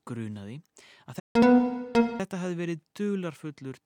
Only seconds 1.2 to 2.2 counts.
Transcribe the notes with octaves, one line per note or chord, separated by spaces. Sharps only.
A#3
B3
A#3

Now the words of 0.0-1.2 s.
grunaði að